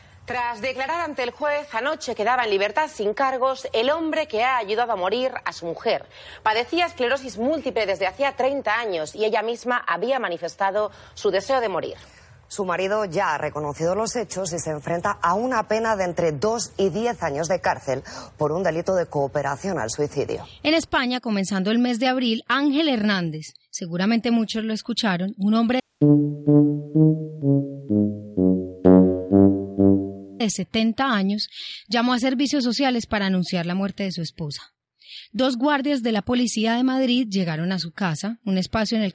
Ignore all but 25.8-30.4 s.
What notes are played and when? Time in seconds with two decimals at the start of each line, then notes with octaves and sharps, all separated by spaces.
26.01 D3
26.48 D3
26.95 D#3
27.43 C#3
27.90 G#2
28.37 F#2
28.85 F#2
29.31 G2
29.79 G2